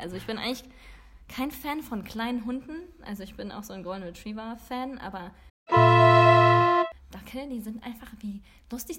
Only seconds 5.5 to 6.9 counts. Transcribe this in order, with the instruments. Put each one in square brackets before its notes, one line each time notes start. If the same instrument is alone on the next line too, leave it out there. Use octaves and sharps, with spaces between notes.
[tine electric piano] A#2 A4 B5 [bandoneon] F4 [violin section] E5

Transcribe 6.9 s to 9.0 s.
Dackel, die sind einfach wie lustig.